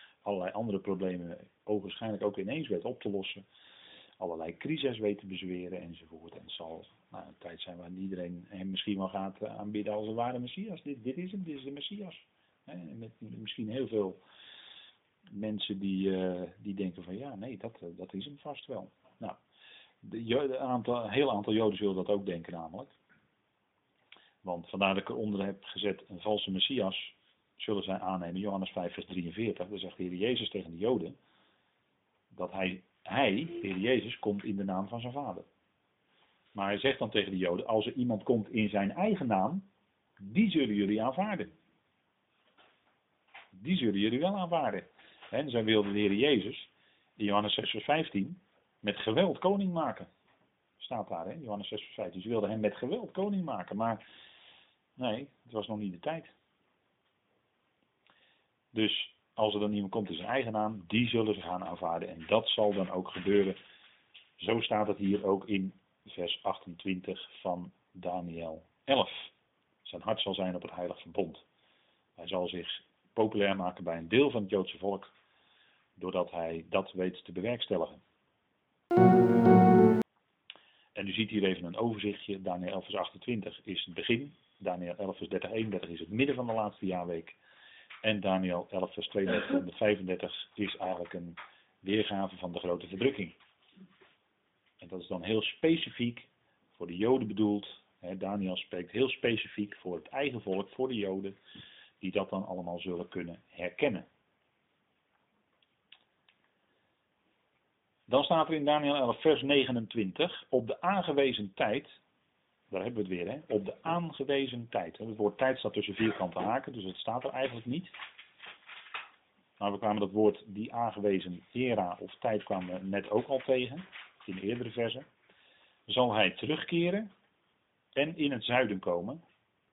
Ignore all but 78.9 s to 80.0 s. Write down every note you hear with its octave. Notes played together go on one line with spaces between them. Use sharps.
F4
A#2 F#3 F#4
A#2
A#3
A2 F#3 F#4
A2
A3